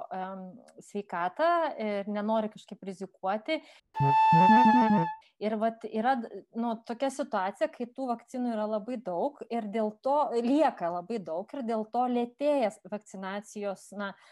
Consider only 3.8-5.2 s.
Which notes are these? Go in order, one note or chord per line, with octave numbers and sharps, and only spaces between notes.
C#3 A5
E3
F#3
A3
B3
A3
B3
A3
G#3
E3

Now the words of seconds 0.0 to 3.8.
um, sveikatą ir nenori kažkaip rizikuoti.